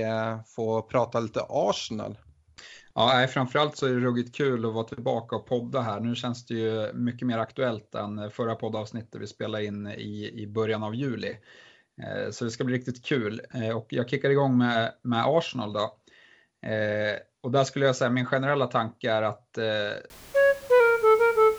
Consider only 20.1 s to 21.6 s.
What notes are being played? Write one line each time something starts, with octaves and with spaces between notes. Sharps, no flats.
C#5
B4
A#4
A4
A#4
A4